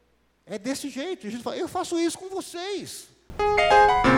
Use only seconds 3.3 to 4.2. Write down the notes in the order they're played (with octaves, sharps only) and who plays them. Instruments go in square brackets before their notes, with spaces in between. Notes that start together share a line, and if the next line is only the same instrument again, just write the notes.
[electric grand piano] G#4
D#5 F5 C7 C#7
G#4 C5 G#5
F#5 B5
A#2 C#3 C4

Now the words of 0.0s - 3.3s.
É desse jeito. Gente fala, eu faço isso com vocês.